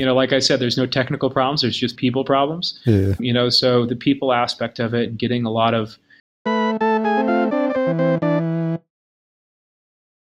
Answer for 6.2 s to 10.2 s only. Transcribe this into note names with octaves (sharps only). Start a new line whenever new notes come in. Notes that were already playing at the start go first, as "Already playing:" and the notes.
A3 B4 B5
A3 A4 A5
G#4 G#5
C4
F4 F5
C4 D4 D5
D5
C4 C5
E3
C4 C5
E3 D4 D5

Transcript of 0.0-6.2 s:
you know, like I said, there's no technical problems. There's just people problems. Yeah. You know, so the people aspect of it and getting a lot of,